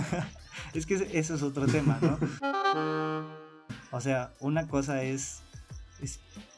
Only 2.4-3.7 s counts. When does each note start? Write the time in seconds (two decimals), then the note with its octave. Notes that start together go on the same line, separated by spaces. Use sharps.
2.42 C#4
2.53 G4
2.64 G4
2.74 D#3